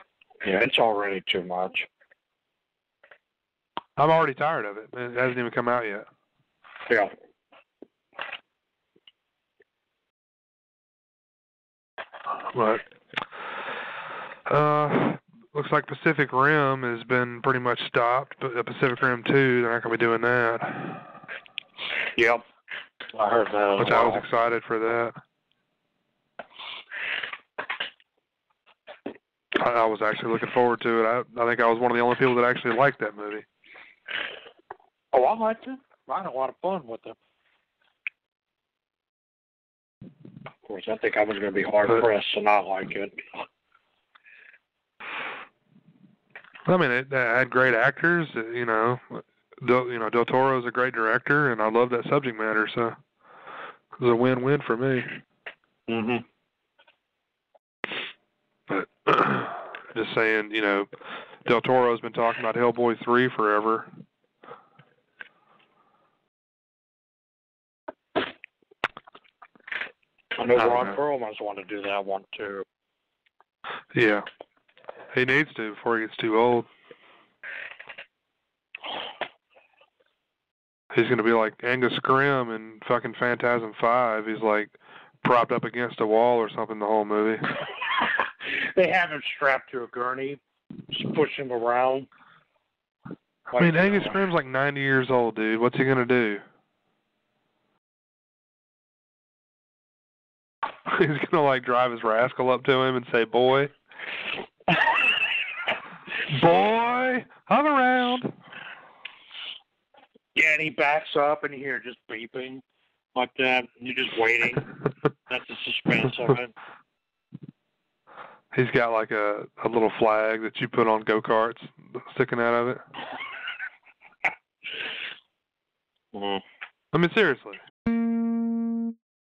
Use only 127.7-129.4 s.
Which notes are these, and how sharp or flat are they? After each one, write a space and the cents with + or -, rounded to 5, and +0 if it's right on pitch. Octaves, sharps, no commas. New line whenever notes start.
A#3 -20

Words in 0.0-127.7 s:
yeah, it's already too much. I'm already tired of it. It hasn't even come out yet. Yeah. But uh, looks like Pacific Rim has been pretty much stopped. But uh, Pacific Rim Two, they're not going to be doing that. Yep, I heard that. Which I was excited for that. I, I was actually looking forward to it. I, I think I was one of the only people that actually liked that movie. Oh, I liked it. I had a lot of fun with it. Of course, I think I was going to be hard pressed to not like it. I mean, it, it had great actors. uh, You know, Del, you know Del Toro is a great director, and I love that subject matter. So it was a win-win for me. Mhm. But just saying, you know, Del Toro's been talking about Hellboy three forever. I know I Ron know. Perlman's want to do that one too. Yeah, he needs to before he gets too old. He's gonna be like Angus Scrimm in fucking Phantasm Five. He's like propped up against a wall or something the whole movie. they have him strapped to a gurney, just push him around. I mean, Angus Scrimm's like 90 years old, dude. What's he gonna do? He's gonna like drive his rascal up to him and say, "Boy, boy, hung around." Yeah, and he backs up, and you hear just beeping like that. And you're just waiting. That's the suspense of it. He's got like a a little flag that you put on go karts sticking out of it. Mhm. I mean, seriously.